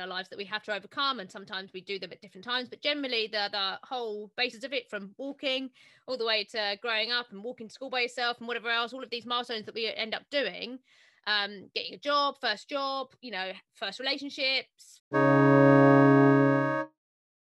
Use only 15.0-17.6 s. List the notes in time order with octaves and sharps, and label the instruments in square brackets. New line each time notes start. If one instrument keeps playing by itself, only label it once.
[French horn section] C#3 [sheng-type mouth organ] D#4 C#5